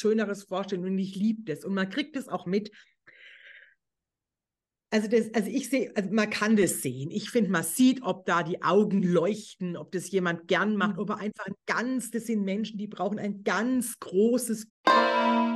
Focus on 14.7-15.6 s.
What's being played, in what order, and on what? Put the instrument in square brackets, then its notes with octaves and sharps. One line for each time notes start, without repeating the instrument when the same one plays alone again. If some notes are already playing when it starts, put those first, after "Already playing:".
[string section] A#3 E4 [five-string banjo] C5 D5